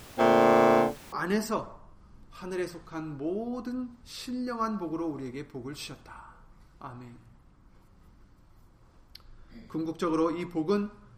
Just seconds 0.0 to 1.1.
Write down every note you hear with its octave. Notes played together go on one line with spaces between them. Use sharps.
A#2 D3 A3 C4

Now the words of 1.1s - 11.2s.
안에서 하늘에 속한 모든 신령한 복으로 우리에게 복을 주셨다. 아멘. 궁극적으로 이 복은